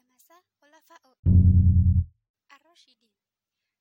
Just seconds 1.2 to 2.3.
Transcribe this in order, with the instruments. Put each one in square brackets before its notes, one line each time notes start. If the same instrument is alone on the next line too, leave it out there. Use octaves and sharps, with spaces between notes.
[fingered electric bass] E1 F#2